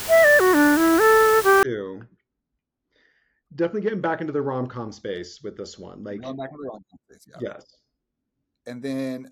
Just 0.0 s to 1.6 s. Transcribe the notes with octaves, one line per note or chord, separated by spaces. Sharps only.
E5
D5
F#4
D4
E4
A4
G4